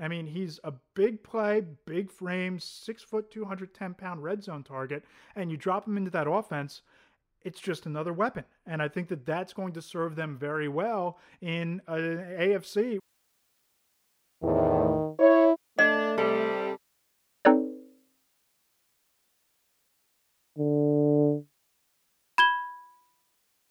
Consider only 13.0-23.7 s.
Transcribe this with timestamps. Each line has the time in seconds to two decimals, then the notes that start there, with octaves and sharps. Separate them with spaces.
14.43 E2 A2 D#3
15.19 E4 C#5
15.79 A3 D4 D#5
16.18 C3 G3 A4
17.45 C4 D#4 A4 B4 C#5 D5
20.59 D3
22.38 B5 G#6 G7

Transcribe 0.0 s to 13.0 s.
I mean, he's a big play, big frame, six foot, 210 pound red zone target. And you drop him into that offense, it's just another weapon. And I think that that's going to serve them very well in uh, an AFC